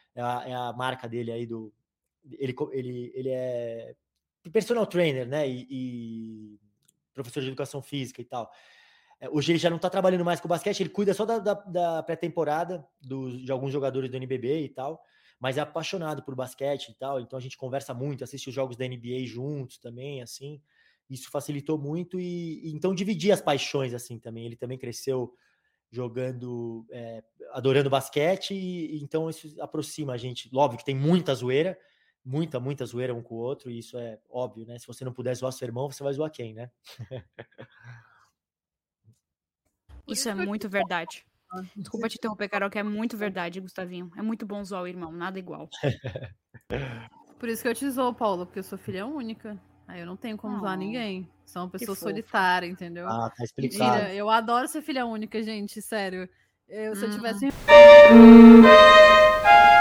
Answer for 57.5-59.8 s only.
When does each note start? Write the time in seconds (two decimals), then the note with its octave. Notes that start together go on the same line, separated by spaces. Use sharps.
57.69 D5 A#5
58.08 A#3 A4
58.65 C5 D#5
59.45 F5 G#5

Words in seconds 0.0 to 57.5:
é a, é a marca dele aí do. Ele, ele, ele é personal trainer, né? E, e professor de educação física e tal. É, hoje ele já não está trabalhando mais com basquete, ele cuida só da, da, da pré-temporada de alguns jogadores do NBB e tal, mas é apaixonado por basquete e tal, então a gente conversa muito, assiste os jogos da NBA juntos também, assim, isso facilitou muito e, e então dividir as paixões assim também, ele também cresceu jogando, é, adorando basquete e, então isso aproxima a gente, óbvio que tem muita zoeira, muita, muita zoeira um com o outro, e isso é óbvio, né? Se você não puder zoar seu irmão, você vai zoar quem, né? Isso é muito verdade. Desculpa te interromper, Carol, que é muito verdade, Gustavinho. É muito bom zoar o irmão, nada igual. Por isso que eu te zoo, Paula, porque eu sou filha única. Aí eu não tenho como zoar ninguém. Sou uma pessoa solitária, entendeu? Ah, tá explicado. Mentira, eu adoro ser filha única, gente, sério. Eu, se eu tivesse uhum.